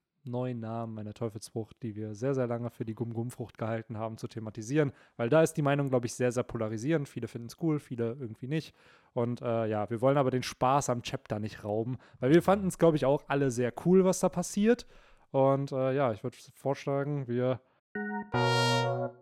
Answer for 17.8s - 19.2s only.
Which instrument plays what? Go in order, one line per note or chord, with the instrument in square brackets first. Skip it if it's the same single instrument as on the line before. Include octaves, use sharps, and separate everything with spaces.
[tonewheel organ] G#3 F#5 A#5
[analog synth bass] B2 [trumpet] A#4 [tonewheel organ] C#5 F5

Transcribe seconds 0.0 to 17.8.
neuen Namen meiner Teufelsfrucht, die wir sehr, sehr lange für die Gum-Gum-Frucht gehalten haben, zu thematisieren. Weil da ist die Meinung, glaube ich, sehr, sehr polarisierend. Viele finden es cool, viele irgendwie nicht. Und äh, ja, wir wollen aber den Spaß am Chapter nicht rauben, weil wir fanden es, glaube ich, auch alle sehr cool, was da passiert. Und äh, ja, ich würde vorschlagen, wir